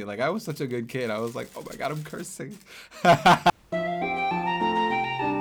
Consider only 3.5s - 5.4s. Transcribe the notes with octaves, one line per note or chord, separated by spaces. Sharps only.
F3 E5
F5
C4 G4 G5
G5
F3 A5
A#5
A3 C4 F4 A#5
A#5
C3 G5
A#5
G3 D4 G4 A5